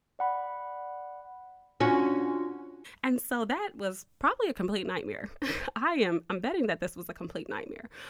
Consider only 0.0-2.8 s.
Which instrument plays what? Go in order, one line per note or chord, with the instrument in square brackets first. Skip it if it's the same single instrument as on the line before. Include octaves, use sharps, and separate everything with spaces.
[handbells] D5 F#5 B5
[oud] C#4 F#4 [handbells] D4 F4 A#6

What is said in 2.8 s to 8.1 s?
and so that was probably a complete nightmare. I am I'm betting that this was a complete nightmare.